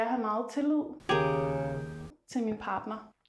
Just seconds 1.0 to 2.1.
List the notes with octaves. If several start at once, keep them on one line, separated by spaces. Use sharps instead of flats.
D#2 C#3 G4 G#4 A#4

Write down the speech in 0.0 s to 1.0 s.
jeg have meget tillid